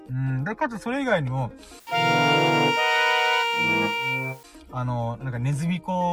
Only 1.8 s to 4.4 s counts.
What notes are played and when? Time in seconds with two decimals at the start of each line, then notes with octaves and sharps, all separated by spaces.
1.91 B2 D3 E3 A#4 F5
2.76 B4 D#5 F#5
3.54 G#2 E3 A#3 D7
3.98 C3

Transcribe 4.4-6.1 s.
あの、なんかネズミ子